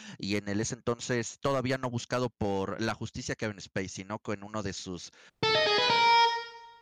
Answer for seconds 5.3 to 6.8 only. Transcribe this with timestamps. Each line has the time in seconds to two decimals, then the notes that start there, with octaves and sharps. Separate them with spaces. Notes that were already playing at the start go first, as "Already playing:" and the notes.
5.43 A4
5.55 D#5
5.67 G#4
5.78 B4
5.90 A#4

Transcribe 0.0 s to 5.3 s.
y en el ese entonces todavía no buscado por la justicia Kevin Spacey, ¿no? Con uno de sus